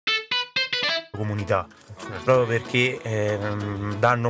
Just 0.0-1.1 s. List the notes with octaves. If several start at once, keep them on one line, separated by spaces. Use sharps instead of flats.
A4
B4
C5
B4
D4
E4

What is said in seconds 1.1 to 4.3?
comunità, certo. proprio perché ehm, danno